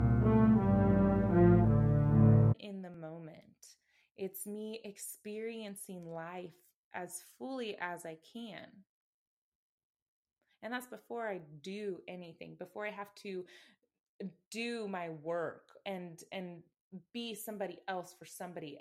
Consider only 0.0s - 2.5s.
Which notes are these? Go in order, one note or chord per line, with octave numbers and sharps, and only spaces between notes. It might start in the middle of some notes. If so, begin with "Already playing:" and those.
Already playing: C2 A#2
A3
A1 G2 G3
A1 A2 F3
D3
A1 A2